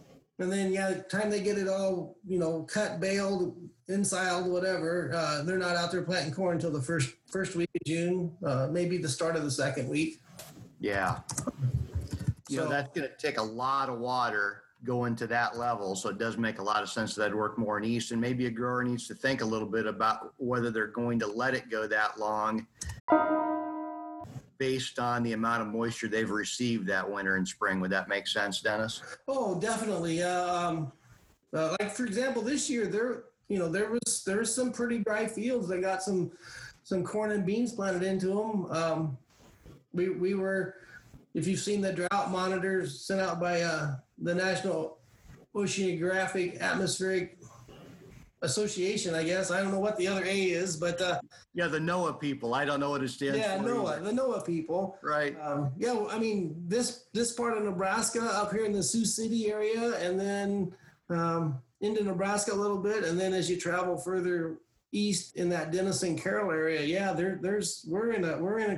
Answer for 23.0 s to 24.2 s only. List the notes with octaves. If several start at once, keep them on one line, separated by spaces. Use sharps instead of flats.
D#4 F5 B5